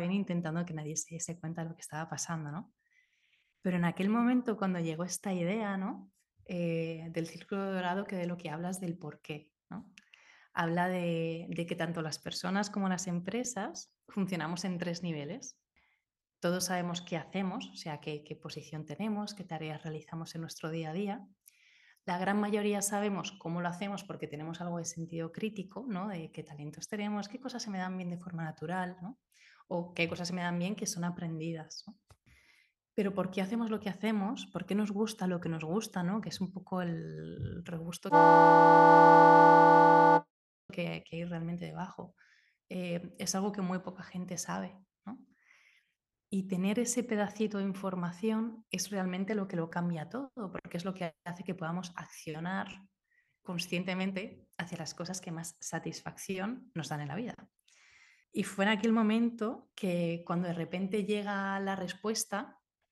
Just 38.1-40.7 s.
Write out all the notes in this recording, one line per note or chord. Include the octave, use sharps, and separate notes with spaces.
E3 D4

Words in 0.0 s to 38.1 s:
bien, intentando que nadie se diese cuenta de lo que estaba pasando, ¿no? Pero en aquel momento, cuando llegó esta idea, ¿no? Eh, del círculo dorado, que de lo que hablas del por qué, ¿no? Habla de, de que tanto las personas como las empresas funcionamos en tres niveles. Todos sabemos qué hacemos, o sea, qué, posición tenemos, qué tareas realizamos en nuestro día a día. La gran mayoría sabemos cómo lo hacemos porque tenemos algo de sentido crítico, ¿no? De qué talentos tenemos, qué cosas se me dan bien de forma natural, ¿no? O qué cosas se me dan bien que son aprendidas. Pero ¿por qué hacemos lo que hacemos? ¿Por qué nos gusta lo que nos gusta, ¿no? Que es un poco el regusto